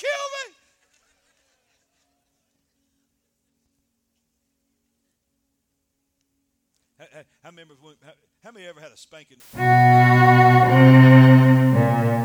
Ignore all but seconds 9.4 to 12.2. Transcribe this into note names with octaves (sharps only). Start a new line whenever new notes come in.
B2 F#4
C3 C4
A#2